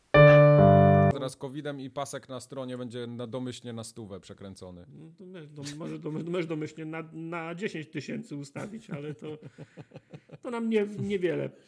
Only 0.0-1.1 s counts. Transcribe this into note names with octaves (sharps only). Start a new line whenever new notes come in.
D3 D5
G2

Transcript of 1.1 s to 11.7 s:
zaraz COVID-em i pasek na stronie będzie na domyślnie na stówę przekręcony. No, może, to możesz domyślnie na, na 10 tysięcy ustawić, ale to, to nam nie, niewiele